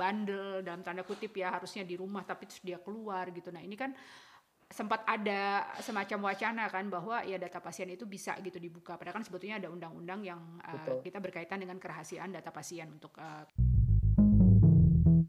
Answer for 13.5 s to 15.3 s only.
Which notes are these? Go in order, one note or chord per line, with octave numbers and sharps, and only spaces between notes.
B1
G#1
G#1
G#1
G#1 G#3
G#1
F#3
G#2
C#3 E3
E1
E1
E3